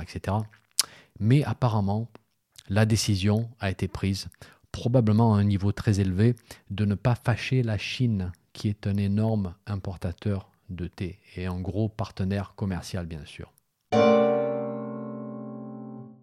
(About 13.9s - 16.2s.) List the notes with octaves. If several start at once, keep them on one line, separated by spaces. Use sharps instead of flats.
C3 A3 C#4 A#4 D5 F#5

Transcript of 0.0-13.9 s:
etc. Mais apparemment, la décision a été prise, probablement à un niveau très élevé, de ne pas fâcher la Chine, qui est un énorme importateur de thé et un gros partenaire commercial, bien sûr.